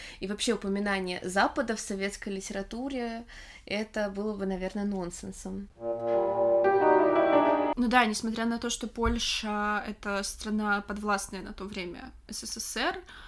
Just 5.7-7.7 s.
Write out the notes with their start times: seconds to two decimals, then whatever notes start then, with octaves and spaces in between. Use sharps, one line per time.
5.78 A#2
5.95 A#2
6.12 G3
6.30 A#2
6.47 G3
6.64 G3 G4
6.81 D#4 F#4
6.98 A#2 E4
7.15 D#4 E4
7.33 D4 G#4
7.50 G#4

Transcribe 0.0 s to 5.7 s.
И вообще упоминание Запада в советской литературе это было бы, наверное, нонсенсом.